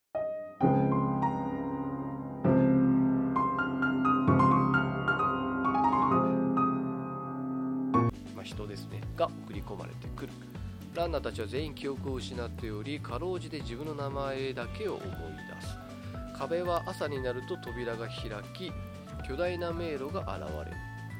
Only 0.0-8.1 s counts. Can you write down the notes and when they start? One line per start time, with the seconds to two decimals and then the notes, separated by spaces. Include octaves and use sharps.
0.15 D#5
0.61 C#2 C#3 F3 G#3 C4 G5
0.91 C6
1.22 A#5
2.44 C#2 C3 F3 C4
3.36 C6
3.59 F6
3.82 F6
4.05 D#6
4.28 C#2 C3 F3 C#6
4.39 C6
4.51 C#6
4.74 F6
5.08 F6
5.19 D#6
5.65 C#6
5.74 G#5
5.84 A#5
5.92 C6
6.02 C#6
6.11 C3 F3 G#3 C4 D#6
6.57 D#6
7.94 A#2 C#6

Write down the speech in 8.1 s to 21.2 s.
まあ、人ですねが送り込まれてくる。ランナーたちは全員記憶を失っておりかろうじて自分の名前だけを思い出す。壁は朝になると扉が開き巨大な迷路が現れる。